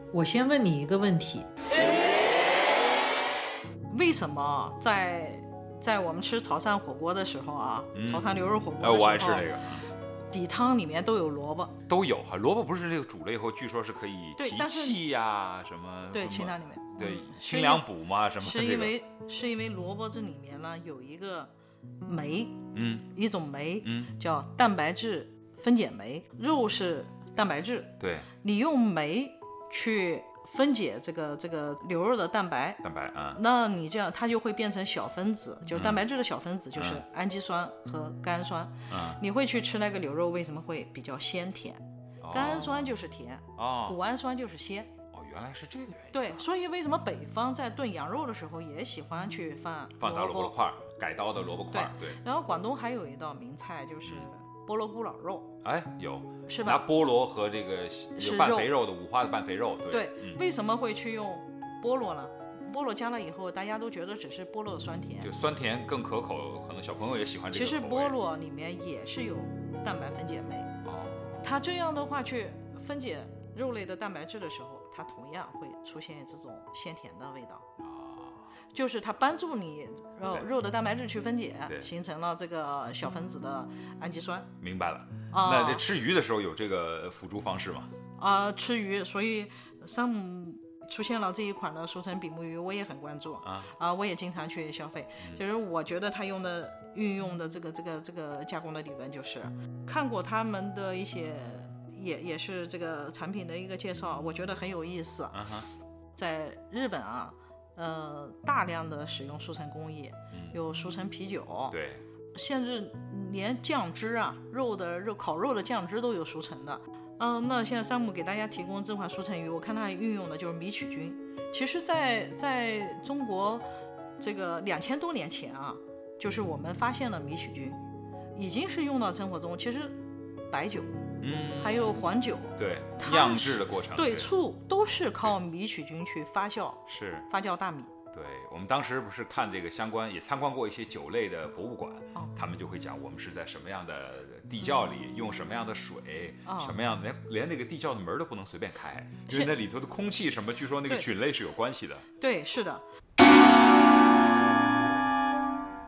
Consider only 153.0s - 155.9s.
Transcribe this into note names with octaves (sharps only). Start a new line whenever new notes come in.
G2 A#2 C4 F#4 D5 G#5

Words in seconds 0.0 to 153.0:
我先问你一个问题：为什么在在我们吃潮汕火锅的时候啊，潮汕牛肉火锅的哎，时候，我爱吃这个，底汤里面都有萝卜，都有哈。萝卜不是这个煮了以后，据说是可以提气呀、什么对，清凉里面，对嗯。清凉补嘛什么是因为是因为萝卜这里面呢有一个酶，嗯。一种酶嗯。叫蛋白质分解酶，肉是蛋白质，对。你用酶去分解这个这个牛肉的蛋白，蛋白啊。那你这样它就会变成小分子，嗯。就蛋白质的小分子，就是氨基酸和甘氨酸。嗯。你会去吃那个牛肉，为什么会比较鲜甜？甘氨酸就是甜，哦。谷氨酸就是鲜。哦原来是这个原因。对，所以为什么北方在炖羊肉的时候也喜欢去放放大萝卜？萝卜块儿改刀的萝卜块儿对。然后广东还有一道名菜就是菠萝咕老肉，哎有是吧？拿菠萝和这个是有拌肉肥肉的五花的半肥肉对对，嗯为什么会去用菠萝呢？菠萝加了以后，大家都觉得只是菠萝的酸甜，就酸甜更可口，可能小朋友也喜欢这个其实菠萝里面也是有蛋白分解酶。哦它这样的话去分解肉类的蛋白质的时候，它同样会出现这种鲜甜的味道。就是它帮助你肉肉的蛋白质去分解，形成了这个小分子的氨基酸明白了啊那这吃鱼的时候有这个辅助方式吗？啊、吃鱼，所以山姆出现了这一款的熟成比目鱼，我也很关注啊啊，我也经常去消费。其实我觉得他用的运用的这个这个这个加工的理论，就是看过他们的一些也也是这个产品的一个介绍，我觉得很有意思。啊哈在日本啊，呃，大量的使用熟成工艺，有熟成啤酒，对甚至连酱汁啊，肉的肉烤肉的酱汁都有熟成的。嗯、那现在山姆给大家提供这款熟成鱼，我看它运用的就是米曲菌。其实在，在中国这个两千多年前啊，就是我们发现了米曲菌，已经是用到生活中。其实白酒嗯还有黄酒，对酿制的过程对醋都是靠米曲菌去发酵是发酵大米。对，我们当时不是看这个相关，也参观过一些酒类的博物馆，哦他们就会讲我们是在什么样的地窖里，用什么样的水，哦什么样连连那个地窖的门都不能随便开，因为那里头的空气什么，据说那个菌类是有关系的。对，是的，